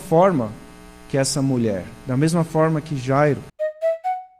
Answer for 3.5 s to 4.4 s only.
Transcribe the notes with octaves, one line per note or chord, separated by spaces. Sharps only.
D#5
E5
F#5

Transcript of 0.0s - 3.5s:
forma que essa mulher, da mesma forma que Jairo.